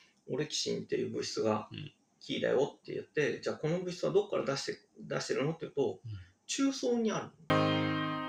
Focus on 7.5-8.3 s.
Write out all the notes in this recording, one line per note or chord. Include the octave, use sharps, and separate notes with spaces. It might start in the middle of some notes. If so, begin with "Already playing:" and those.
Already playing: G#2 D#3 C4 D#4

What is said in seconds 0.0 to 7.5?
オレキシンっていう物質がうんキーだよって言って、じゃあこの物質はどこから出して出してるのって言うと、うん中層にあるん